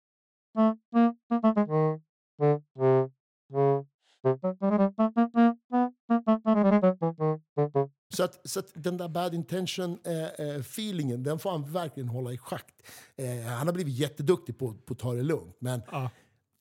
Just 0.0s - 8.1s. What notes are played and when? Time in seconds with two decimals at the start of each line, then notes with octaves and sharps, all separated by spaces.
0.57 A3
0.95 A#3
1.31 A#3
1.44 A3
1.56 G#3
1.68 D#3
2.41 D3
2.78 C3
3.52 C#3
4.25 C3
4.43 F#3
4.62 G3
4.70 G#3
4.78 G3
4.99 A3
5.17 A#3
5.36 A#3
5.73 B3
6.10 A#3
6.27 A3
6.46 A3
6.55 G#3
6.63 G3
6.71 G#3
6.83 F#3
7.02 E3
7.20 D#3
7.57 D3
7.75 C#3